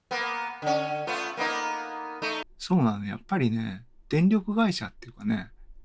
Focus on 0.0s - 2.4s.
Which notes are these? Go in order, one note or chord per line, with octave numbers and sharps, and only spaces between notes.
A#3 B3
D3 C#4
A3 B3 F4
A#3 B3 D#4
A3 D#4